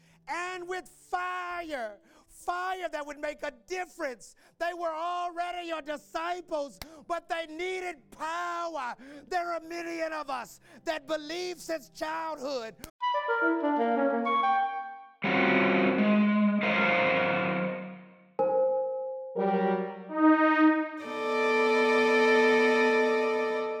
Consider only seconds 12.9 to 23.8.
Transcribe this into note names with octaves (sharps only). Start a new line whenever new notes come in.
B5
D5
A#4
E4
D4
A#3
C#4
A#3
C#6
G5
G3 C4 C#4 F4 F#4
G#3
F#3 A#4 C5 D#5 F5
A#4 C5 G#5
F#3 G3 A#4
D#4
B3 A4 D5 D#5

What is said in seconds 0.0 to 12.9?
and with fire. Fire that would make a difference. They were already your disciples, but they needed power. There are a million of us that believe since childhood,